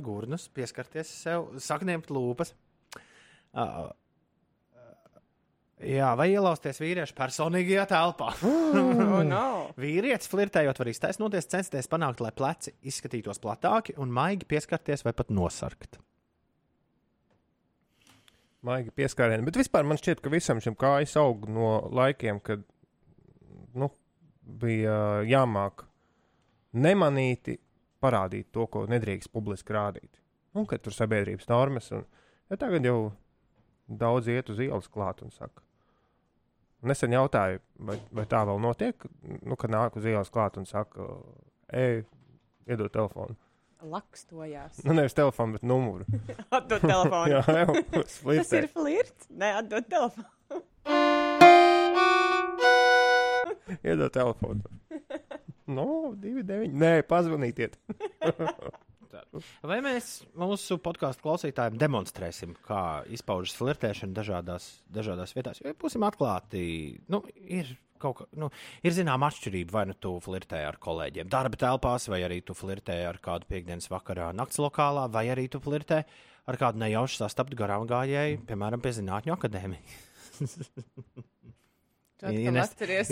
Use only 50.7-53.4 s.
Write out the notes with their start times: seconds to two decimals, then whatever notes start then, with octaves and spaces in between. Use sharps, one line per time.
50.86 D4 F4
51.41 F4 D#5 G5
51.94 F#4 D6
52.59 B4 F#5